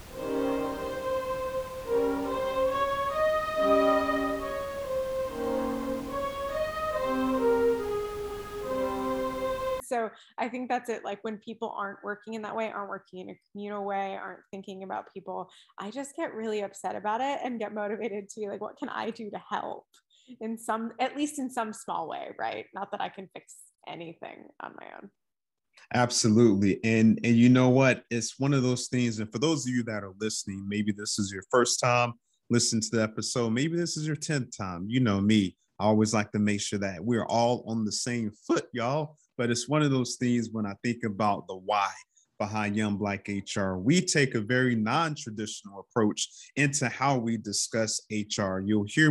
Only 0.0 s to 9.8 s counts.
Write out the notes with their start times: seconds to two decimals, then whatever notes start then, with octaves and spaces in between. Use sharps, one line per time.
0.16 D#3 G3 C#4 C5
1.86 G3 C#4 A#4
2.29 C5
2.71 C#5
3.13 D#5
3.56 G3 C#4
4.41 C#5
4.84 C5
5.26 D#3 A#3 C#4
6.11 C#5
6.54 D#5
6.96 G3 C4 C5
7.38 A#4
7.81 G#4
8.23 G#4
8.66 G3 C4 C5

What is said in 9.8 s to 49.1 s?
so I think that's it. Like when people aren't working in that way, aren't working in a communal way, aren't thinking about people, I just get really upset about it and get motivated to be like, what can I do to help in some, at least in some small way, right? Not that I can fix anything on my own. Absolutely. And and you know what? It's one of those things. And for those of you that are listening, maybe this is your first time listening to the episode. Maybe this is your 10th time. You know me. I always like to make sure that we're all on the same foot, y'all. But it's one of those things when I think about the why behind Young Black HR, we take a very non traditional approach into how we discuss HR. You'll hear